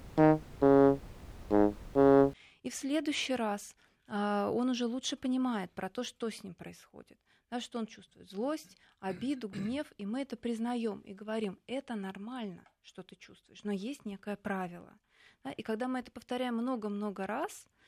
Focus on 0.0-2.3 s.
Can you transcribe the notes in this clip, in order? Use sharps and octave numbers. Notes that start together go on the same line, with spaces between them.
D#3
C#3
G#2
C#3